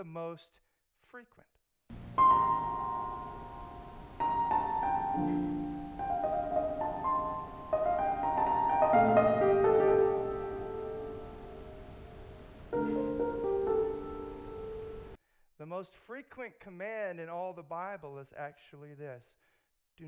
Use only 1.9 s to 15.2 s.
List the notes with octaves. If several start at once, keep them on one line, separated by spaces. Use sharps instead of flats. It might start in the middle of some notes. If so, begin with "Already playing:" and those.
Already playing: A#2 F3
C6
A#5
A#5
A5
G5
D3 F3 A#3
G5
F5
D#5
F5
F5
D#5
A5
C6
D#5
F5
G5
A#5
A5
A#5
G5
D#5
A#2 A3 F5
F5
D#5
G4
A4
G4
A4
D3 A3 A#4
C5
A#4
G4
A4